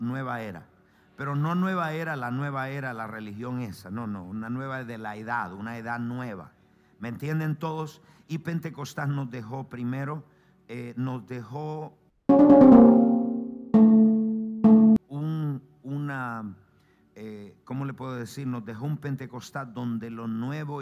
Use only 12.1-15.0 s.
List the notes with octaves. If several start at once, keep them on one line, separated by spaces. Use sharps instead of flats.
C#4
D4
C#4
C4
A#3
A3
A3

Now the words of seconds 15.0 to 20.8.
un, una, eh, ¿cómo le puedo decir? Nos dejó un Pentecostés donde lo nuevo